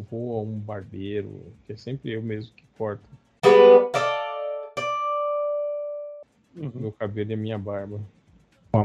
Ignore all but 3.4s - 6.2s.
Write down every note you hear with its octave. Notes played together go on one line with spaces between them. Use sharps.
G3 G#3 B3 B4
A4 D5 D#5 F5
D5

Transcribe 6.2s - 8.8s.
Uhum. meu cabelo e a minha barba. Uma